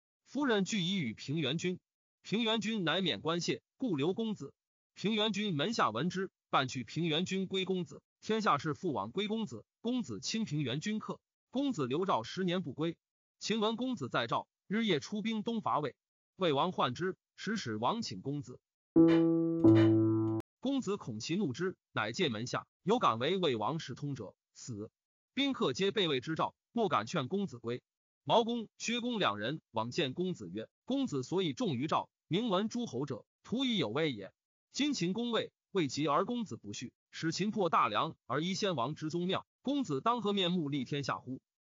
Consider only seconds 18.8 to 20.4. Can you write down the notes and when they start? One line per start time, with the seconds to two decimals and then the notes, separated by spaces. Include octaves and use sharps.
18.96 E3
19.64 A2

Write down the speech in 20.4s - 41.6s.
公子恐其怒之，乃借门下有敢为魏王使通者，死。宾客皆被魏之赵。莫敢劝公子归。毛公、薛公两人往见公子曰：“公子所以重于赵，名闻诸侯者，徒以有威也。今秦攻魏，未及而公子不恤，使秦破大梁而依先王之宗庙，公子当何面目立天下乎？”